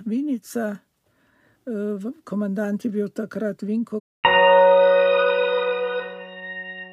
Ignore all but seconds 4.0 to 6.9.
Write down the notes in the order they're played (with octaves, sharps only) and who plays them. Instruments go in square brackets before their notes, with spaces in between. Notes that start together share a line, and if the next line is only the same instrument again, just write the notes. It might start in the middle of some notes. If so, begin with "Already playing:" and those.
[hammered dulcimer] F#3 [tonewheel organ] B4 D#6 [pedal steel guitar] A#5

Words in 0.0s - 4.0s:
Vinica. Eh, komandant je bil takrat Vinko